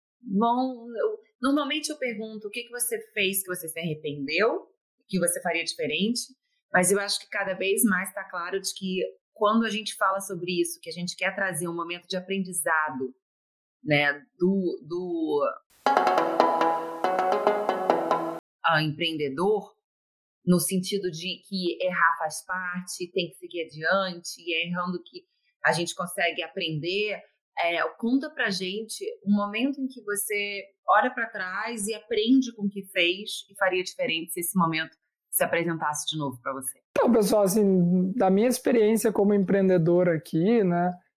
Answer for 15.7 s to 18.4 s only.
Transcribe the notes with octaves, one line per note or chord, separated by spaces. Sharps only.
C#4
F#3
F#3
E3
E3
E3
F#3
F#3
G#3
G#3
F#3
E3
E3